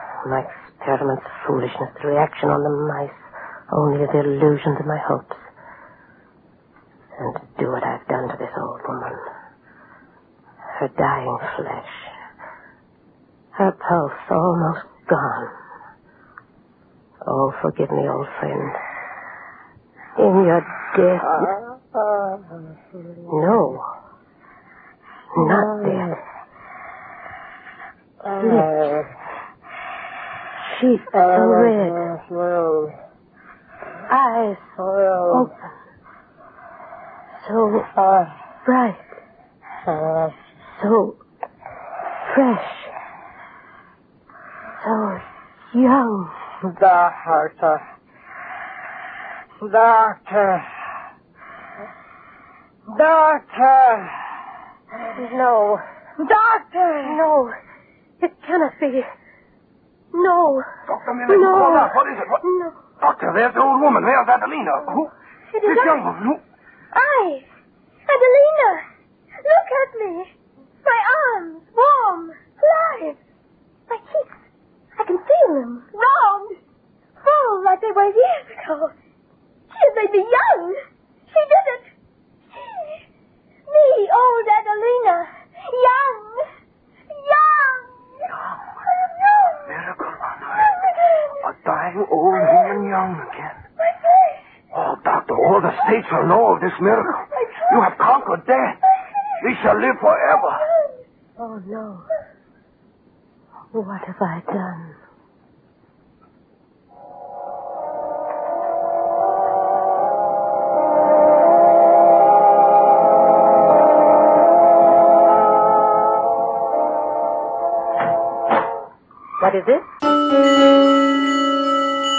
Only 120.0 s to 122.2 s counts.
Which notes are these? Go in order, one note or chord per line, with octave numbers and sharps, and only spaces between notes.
D4 E6
C#4
B6 F#7
C#4
E6
B6 F#7
E6
F#7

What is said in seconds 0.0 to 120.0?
My experiment's foolishness, the reaction on the mice, only the illusions of my hopes. And to do what I've done to this old woman. Her dying flesh. Her pulse almost gone. Oh, forgive me, old friend. In your death. No. Not death. Uh, Lips. Cheeks uh, so red. Eyes open. So uh, bright. So fresh. So young. Doctor. Doctor. Doctor. No. Doctor. No. It cannot be. No. Dr. Miller, No. hold on. What is it? What? No. Doctor, there's the old woman. There's Adelina. Who? It This is young I. woman. Who? I, Adelina, look at me. My arms, warm, live. My cheeks, I can feel them, round, full oh, like they were years ago. She may be young. She didn't. She, me, old Adelina, young, young. Young. Miracle on earth. A dying old woman young again. My face. Oh, doctor, all the states will know of this miracle. You have conquered death. We shall live forever. Oh, no. What have I done? What is it?